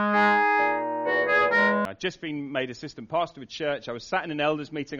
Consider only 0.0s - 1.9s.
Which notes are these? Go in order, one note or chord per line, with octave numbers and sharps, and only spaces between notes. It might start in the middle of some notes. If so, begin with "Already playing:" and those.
Already playing: G#3
D#4 G#4
A#2
E2 F#4
G#4
G#3 A#4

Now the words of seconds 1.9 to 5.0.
I'd just been made assistant pastor of a church. I was sat in an elders meeting.